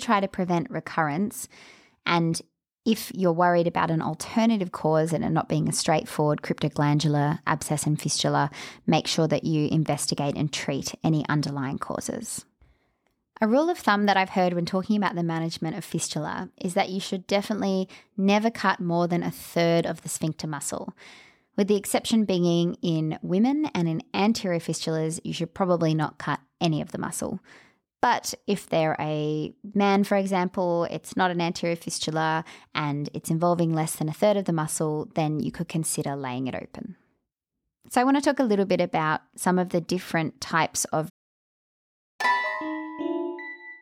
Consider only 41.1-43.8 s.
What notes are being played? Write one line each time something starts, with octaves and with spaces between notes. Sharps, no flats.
A5 B5
D#5 C6 A#6
D#4
D4 E4 F4
B6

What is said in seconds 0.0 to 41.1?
try to prevent recurrence, and if you're worried about an alternative cause and it not being a straightforward cryptoglandular abscess and fistula, make sure that you investigate and treat any underlying causes. A rule of thumb that I've heard when talking about the management of fistula is that you should definitely never cut more than a third of the sphincter muscle. With the exception being in women and in anterior fistulas, you should probably not cut any of the muscle. But if they're a man, for example, it's not an anterior fistula and it's involving less than a third of the muscle, then you could consider laying it open. So, I want to talk a little bit about some of the different types of